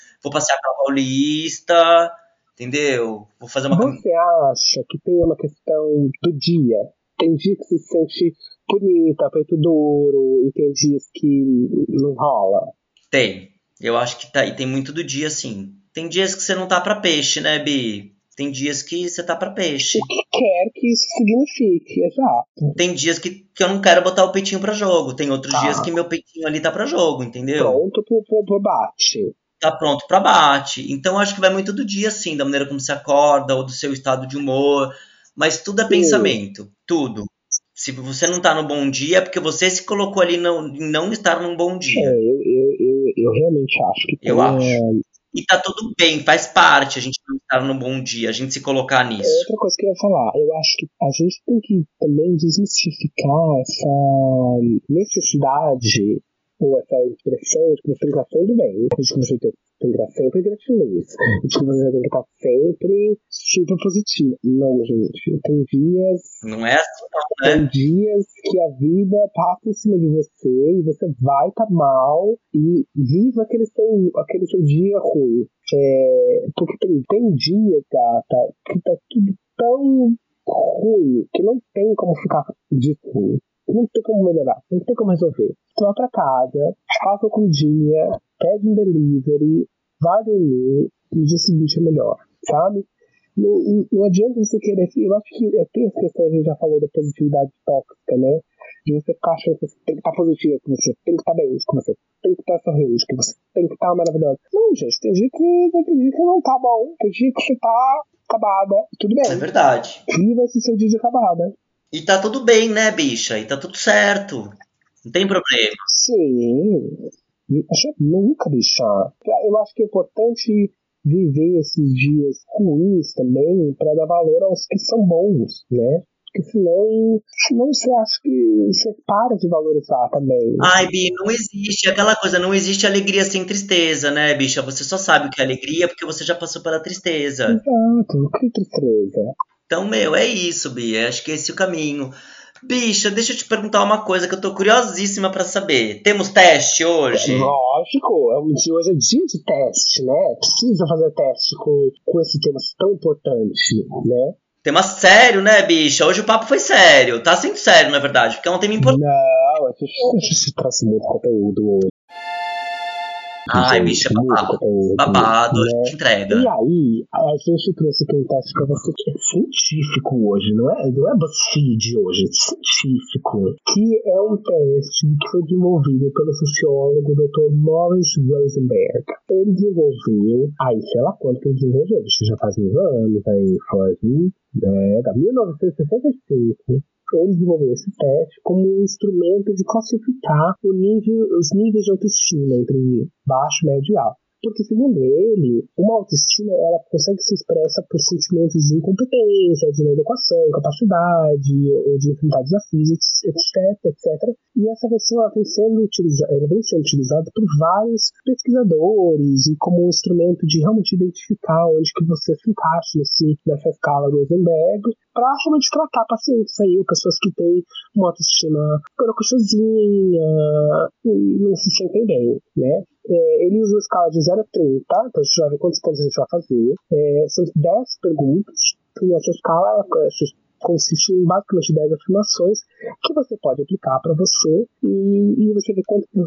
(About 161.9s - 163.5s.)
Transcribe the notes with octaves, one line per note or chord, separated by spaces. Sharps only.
F5 A5